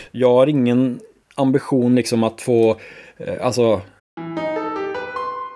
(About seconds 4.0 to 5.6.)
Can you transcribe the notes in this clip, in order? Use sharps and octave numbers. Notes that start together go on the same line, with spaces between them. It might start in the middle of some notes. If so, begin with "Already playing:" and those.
E3
D#4
A4
G4
B4
C6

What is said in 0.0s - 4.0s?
jag har ingen ambition liksom att få, eh, alltså,